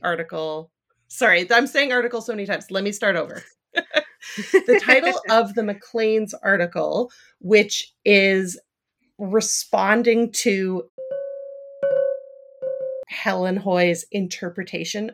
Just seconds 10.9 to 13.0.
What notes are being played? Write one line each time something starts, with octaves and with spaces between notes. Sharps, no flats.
C5
C#5
C#5
C5
C#5
C5
C#5
C5